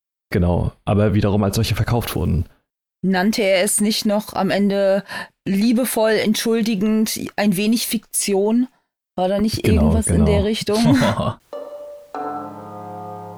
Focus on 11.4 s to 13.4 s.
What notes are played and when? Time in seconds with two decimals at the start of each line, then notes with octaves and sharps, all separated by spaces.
11.53 D5
12.14 G#2 D3 F3